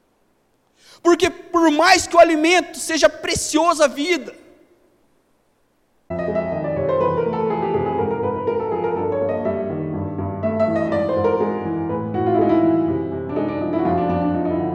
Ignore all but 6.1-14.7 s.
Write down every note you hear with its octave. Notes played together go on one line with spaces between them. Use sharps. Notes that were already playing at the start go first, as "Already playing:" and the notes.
Already playing: F2 E5
D#5
G#3
E5
D#3 D#5
D5
C3 C#5
C5
E2 B4
A#4
A3
A4
F3 G#4
G4
C3 G#4
G#4
G#2 A#4
A#4
G#2 B4
B4
G#3 A#4
A4
F3 G#4
A#4
G2 A4
C#5
A#3
D#5
G3 E5
D#3
G2
G2
A3 E5
E5
E3
D#5
D#5
G#2 D5
C5
G#2
A#4
G#3
E3
A2 B4
A2 F#4
F4
E4
G#3 D#4
E4
E3
C3
C3
D4
G#3 D#4
D4
F3 D#4
E4
F#4
F2 F4
D4
F2 D4
D4
F3 D#4
D#4
E4
D3